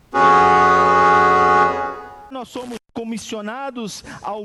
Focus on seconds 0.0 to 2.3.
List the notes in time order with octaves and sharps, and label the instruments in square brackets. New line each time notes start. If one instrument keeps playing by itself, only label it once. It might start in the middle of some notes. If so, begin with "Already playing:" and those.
[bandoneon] F2 B3 C#4 F#4 G#4 B4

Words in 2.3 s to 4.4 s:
nós somos comissionados ao